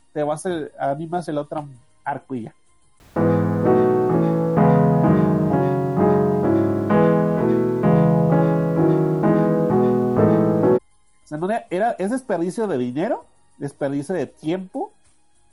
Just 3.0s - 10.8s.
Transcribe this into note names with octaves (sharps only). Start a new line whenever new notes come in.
G#2 E3 B3 D#4
B2 F#3 A3 D#4 F#4
E3 A3 C#4
E2 C#3 G#3 B3
F#2 D#3 G#3 D#4
C#3 F#3 C#4
F#2 C#3 G#3 D#4 G#4
G#2 F#3 C#4 E4
E3 G#3 B3
B2 A3 E4 B4
E2 C#3 E3 G#3
E3 G#3 C#4
D#3 F#3 C#4 E4
E3 G#3 B3 D#4
B2 G#3 B3 F#4
A2 E3 G#3 D#4 A4
B2 F#3 A3 C#4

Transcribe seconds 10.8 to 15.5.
O sea, no era, es desperdicio de dinero, desperdicio de tiempo